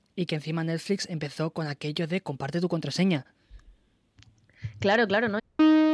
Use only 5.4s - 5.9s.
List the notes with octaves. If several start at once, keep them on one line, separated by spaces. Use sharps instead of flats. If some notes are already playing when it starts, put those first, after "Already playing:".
D#4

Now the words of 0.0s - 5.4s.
y que encima Netflix empezó con aquello de comparte tu contraseña. Claro, claro, ¿no?